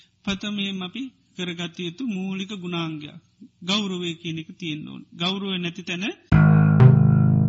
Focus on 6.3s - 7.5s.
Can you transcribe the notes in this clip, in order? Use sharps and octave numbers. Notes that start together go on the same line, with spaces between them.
G#1
C3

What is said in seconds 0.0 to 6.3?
පතමයම අපි කරගතයුතු මූලික ගුණාංගයක්. ගෞරුවේ කියනෙක තියෙන් ඕන් ගෞරුව නැති තැන